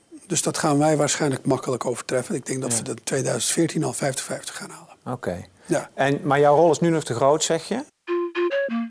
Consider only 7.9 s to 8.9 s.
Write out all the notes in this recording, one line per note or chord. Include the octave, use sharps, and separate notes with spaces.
F4
F4
C#5
A#3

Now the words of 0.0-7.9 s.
Dus dat gaan wij waarschijnlijk makkelijk overtreffen. Ik denk dat ja. we dat 2014 al 50-50 gaan halen. Oké. Okay. Ja. En, maar jouw rol is nu nog te groot, zeg je?